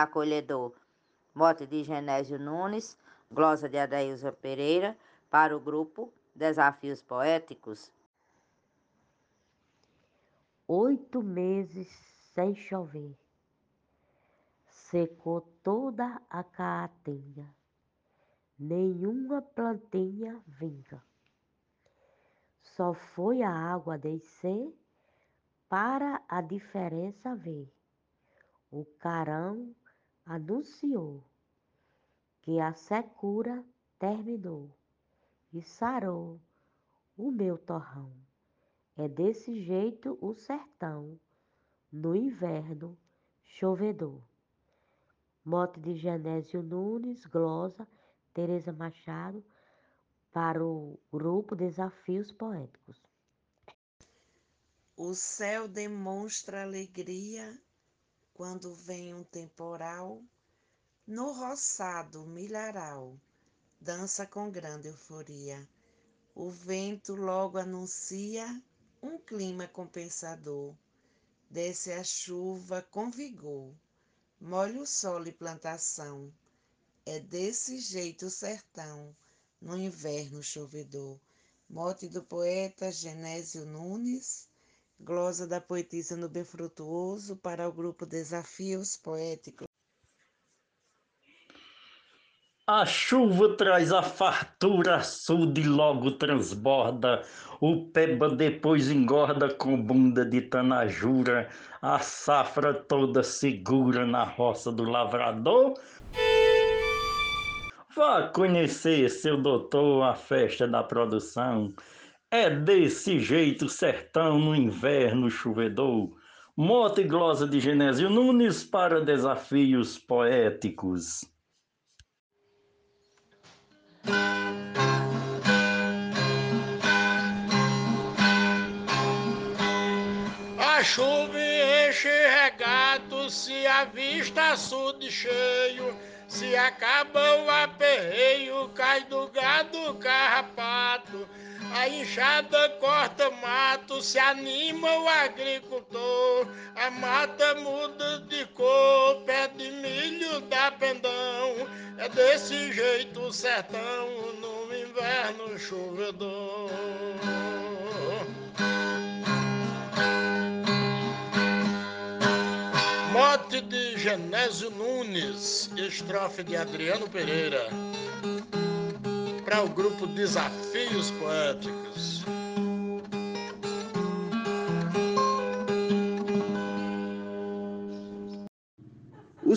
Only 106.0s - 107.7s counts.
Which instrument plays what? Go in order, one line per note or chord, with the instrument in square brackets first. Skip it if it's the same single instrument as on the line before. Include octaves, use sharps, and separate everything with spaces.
[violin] A4 B4
D6